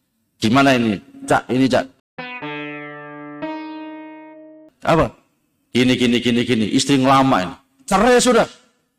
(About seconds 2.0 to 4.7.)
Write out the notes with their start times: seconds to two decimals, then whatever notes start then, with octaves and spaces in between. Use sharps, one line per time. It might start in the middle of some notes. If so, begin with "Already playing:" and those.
2.18 B3
2.42 D3
3.42 D#4